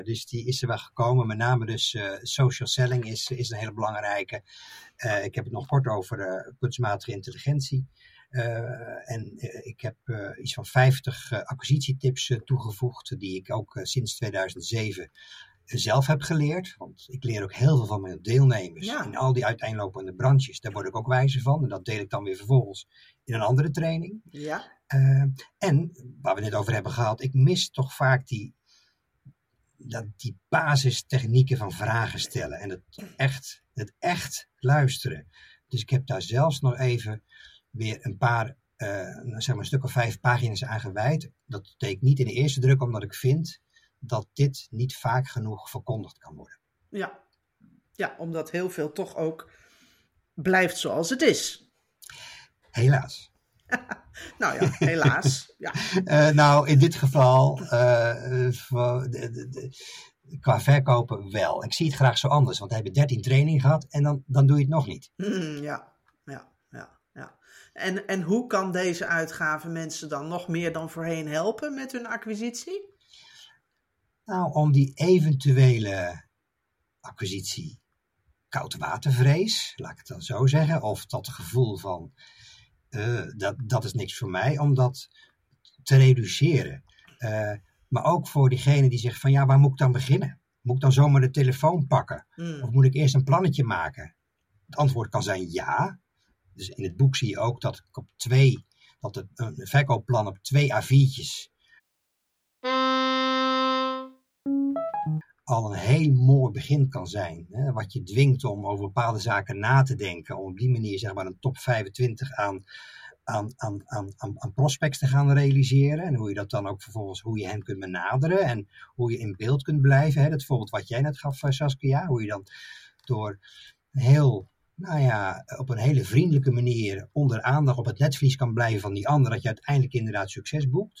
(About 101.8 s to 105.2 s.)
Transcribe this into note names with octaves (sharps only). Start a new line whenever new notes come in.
C4
C#4
E5
G#5
D#3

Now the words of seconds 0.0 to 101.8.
Dus die is er wel gekomen. Met name dus uh, social selling is, is een hele belangrijke. Uh, ik heb het nog kort over uh, kunstmatige intelligentie. en ik heb iets van 50 acquisitietips toegevoegd, die ik ook sinds 2007 zelf heb geleerd. Want ik leer ook heel veel van mijn deelnemers ja. in al die uiteenlopende branches. Daar word ik ook wijzer van. En dat deel ik dan weer vervolgens in een andere training. Ja. Uh, en waar we net over hebben gehad, ik mis toch vaak die, dat die basistechnieken van vragen stellen en het echt, het echt luisteren. Dus ik heb daar zelfs nog even weer een paar, uh, zeg maar een stuk of vijf pagina's aan gewijd. Dat deed ik niet in de eerste druk, omdat ik vind dat dit niet vaak genoeg verkondigd kan worden. Ja, ja omdat heel veel toch ook blijft zoals het is. Helaas. nou ja, helaas. ja. Uh, nou, in dit geval, uh, de, de, de, qua verkopen wel. Ik zie het graag zo anders, want we hebben 13 trainingen gehad en dan, dan doe je het nog niet. Mm, ja, ja, ja, ja. En, en hoe kan deze uitgave mensen dan nog meer dan voorheen helpen met hun acquisitie? Nou, om die eventuele acquisitie koudwatervrees, laat ik het dan zo zeggen, of dat gevoel van uh, dat, dat is niks voor mij, om dat te reduceren. Uh, maar ook voor diegene die zegt van ja, waar moet ik dan beginnen? Moet ik dan zomaar de telefoon pakken? Mm. Of moet ik eerst een plannetje maken? Het antwoord kan zijn ja. Dus in het boek zie je ook dat ik op twee, dat het, een verkoopplan op twee A4'tjes